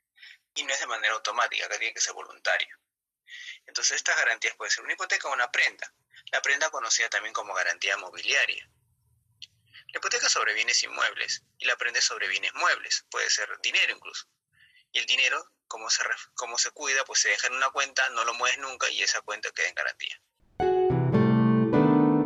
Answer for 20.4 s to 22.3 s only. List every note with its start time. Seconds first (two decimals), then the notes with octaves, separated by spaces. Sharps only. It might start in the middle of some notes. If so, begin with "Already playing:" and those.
20.60 F#4 G#4 F#5
20.90 C3 E3
21.12 A2 C3 G3 A3
21.73 D#3 A3 B3 D4 B4